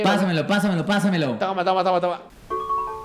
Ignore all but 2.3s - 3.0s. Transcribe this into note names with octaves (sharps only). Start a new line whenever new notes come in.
F#4 A4 C#5 C#6
D6
C#6
B5
A4 C#5 A5